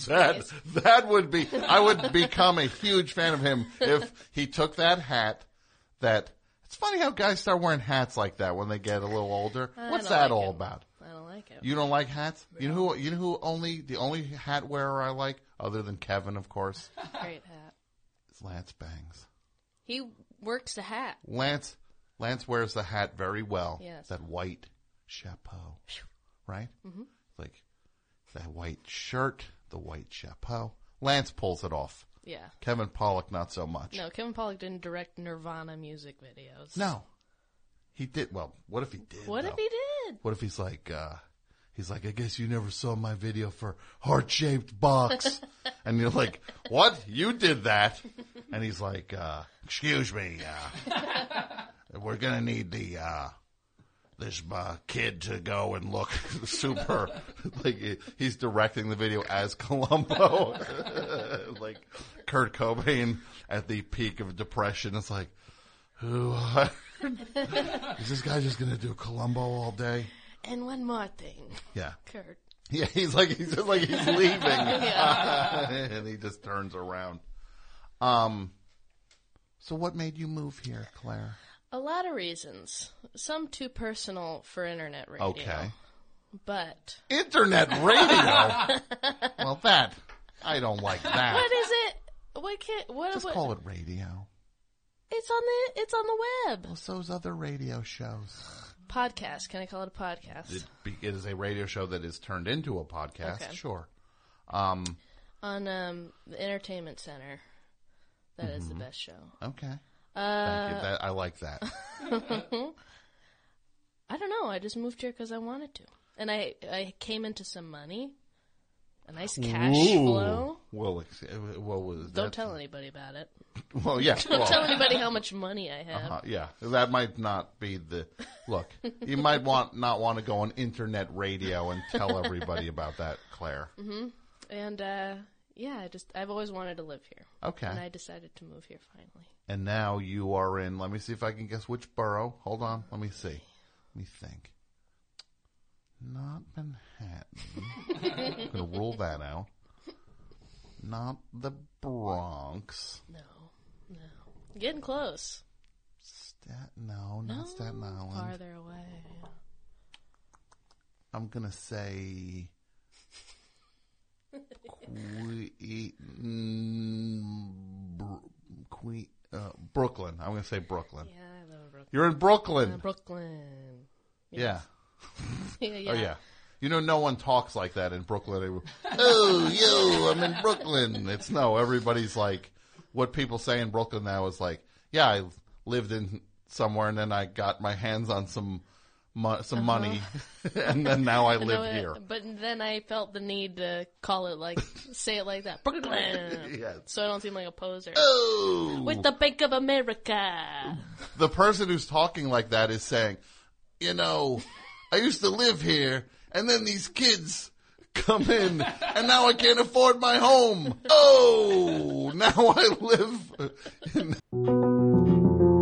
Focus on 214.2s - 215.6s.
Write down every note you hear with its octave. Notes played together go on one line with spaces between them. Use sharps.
B2
B3
B3
B2
F2
F2
F2
F3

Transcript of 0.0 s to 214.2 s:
That, face. that would be, I would become a huge fan of him if he took that hat that, it's funny how guys start wearing hats like that when they get a little older. I What's that like all about? I don't like it. You don't like hats? You know who? You know who? Only the only hat wearer I like, other than Kevin, of course, Great hat. is Lance Bangs. He works the hat. Lance, Lance wears the hat very well. Yes. That white chapeau, right? Mhm. Like that white shirt, the white chapeau. Lance pulls it off. Yeah. Kevin Pollak, not so much. No, Kevin Pollak didn't direct Nirvana music videos. No. He did. Well, what if he did? What if he did? What if he's like, uh, he's like, I guess you never saw my video for heart shaped box. and you're like, what? You did that? And he's like, uh, excuse me, uh, we're gonna need the, uh, this uh, kid to go and look super like he's directing the video as Columbo, like Kurt Cobain at the peak of depression. It's like, who is this guy just gonna do Columbo all day? And one more thing. Yeah. Kurt. Yeah, he's like he's just like he's leaving, Yeah. and he just turns around. Um. So, what made you move here, Clare? A lot of reasons. Some too personal for internet radio. Okay. But Internet radio. well, that I don't like that. what is it? What can't what Just what, call it radio. It's on the it's on the web. Well, so's other radio shows. Podcast. Can I call it a podcast? It, be, it is a radio show that is turned into a podcast. Okay. Sure. Um. on um the entertainment center. That is the Mhm. best show. Okay. Uh, Thank you. That, I like that. I don't know. I just moved here because I wanted to, and I I came into some money, a nice cash Ooh. flow. Well, ex- what was Don't that? tell anybody about it. Well, yeah. Don't well- tell anybody how much money I have. Uh-huh, yeah, that might not be the look. You might want not want to go on internet radio and tell everybody about that, Clare. hmm And uh, yeah, I just I've always wanted to live here. Okay. And I decided to move here finally. And now you are in. Let me see if I can guess which borough. Hold on. Let me see. Let me think. Not Manhattan. I'm gonna rule that out. Not the Bronx. No, no, getting close. Stat- no, not No, Staten Island. Farther away. I'm gonna say que- mm, Br- que- uh, Brooklyn. I'm gonna say Brooklyn. Yeah, I live in Brooklyn. You're in Brooklyn. Uh, Brooklyn. Yeah. Yeah, yeah. Oh yeah. You know, no one talks like that in Brooklyn. Oh, yo, I'm in Brooklyn. It's no, everybody's like, what people say in Brooklyn now is like, yeah, I lived in somewhere and then I got my hands on some, mo- some Uh-huh. money and then now I live it, here. But then I felt the need to call it like, say it like that. Brooklyn. Yes. So I don't seem like a poser. Oh. With the Bank of America. the person who's talking like that is saying, you know, I used to live here and then these kids come in and now I can't afford my home. Oh, now I live,